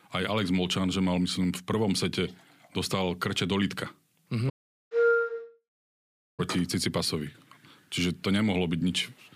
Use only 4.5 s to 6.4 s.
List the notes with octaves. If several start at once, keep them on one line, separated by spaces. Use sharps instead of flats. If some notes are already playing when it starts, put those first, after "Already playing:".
A#4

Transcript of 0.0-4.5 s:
aj Alex Molčan, že mal, myslím, v prvom sete dostal krče do lítka uh-huh.